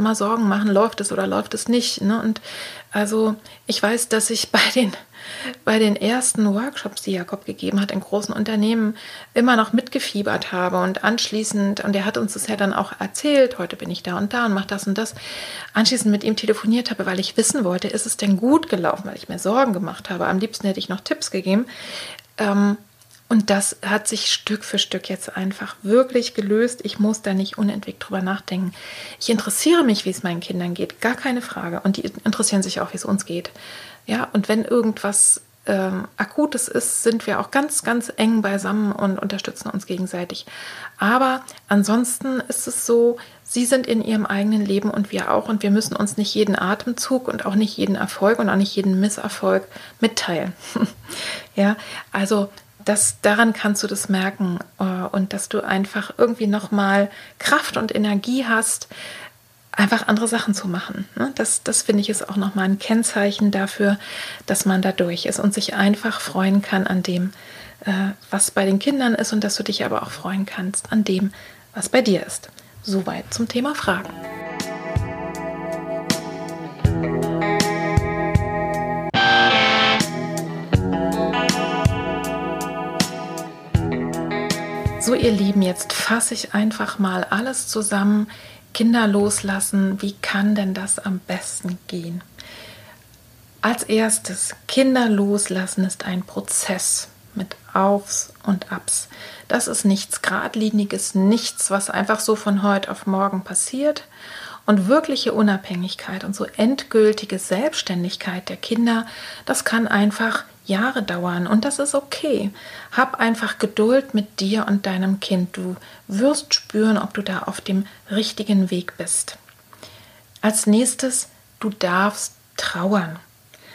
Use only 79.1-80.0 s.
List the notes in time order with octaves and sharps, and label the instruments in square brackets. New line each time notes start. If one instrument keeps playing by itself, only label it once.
[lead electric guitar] A#2 G5
A3 C4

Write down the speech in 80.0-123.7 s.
So, ihr Lieben, jetzt fasse ich einfach mal alles zusammen. Kinder loslassen, wie kann denn das am besten gehen? Als erstes, Kinder loslassen ist ein Prozess mit Aufs und Abs. Das ist nichts Gradliniges, nichts, was einfach so von heute auf morgen passiert. Und wirkliche Unabhängigkeit und so endgültige Selbstständigkeit der Kinder, das kann einfach Jahre dauern und das ist okay. Hab einfach Geduld mit dir und deinem Kind. Du wirst spüren, ob du da auf dem richtigen Weg bist. Als nächstes, du darfst trauern.